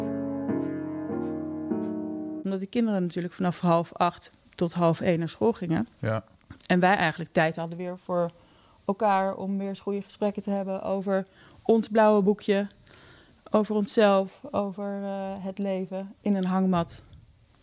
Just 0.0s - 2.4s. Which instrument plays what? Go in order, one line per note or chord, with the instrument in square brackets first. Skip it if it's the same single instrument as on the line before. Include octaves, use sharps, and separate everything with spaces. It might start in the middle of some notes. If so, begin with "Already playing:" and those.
Already playing: [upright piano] F#2 C#3 A3 [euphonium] C#4
[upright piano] F#2 C#3 F3 [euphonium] D#4
[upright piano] F#2 D#3 A#3 C#4 F4 [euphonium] D#4
[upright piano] A2 F#3 A3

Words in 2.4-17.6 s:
Omdat de kinderen natuurlijk vanaf half acht tot half één naar school gingen. ja. En wij eigenlijk tijd hadden weer voor elkaar om weer eens goede gesprekken te hebben over ons blauwe boekje. Over onszelf, over eh, het leven in een hangmat.